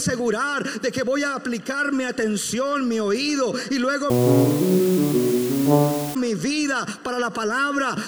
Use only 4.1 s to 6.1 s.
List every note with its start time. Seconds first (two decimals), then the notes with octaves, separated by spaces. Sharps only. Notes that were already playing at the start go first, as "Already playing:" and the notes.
Already playing: B2
4.26 C#3
4.44 D3
4.61 F#3
4.79 F#3
4.97 D3
5.13 B2
5.32 B2
5.49 C#3
5.67 D3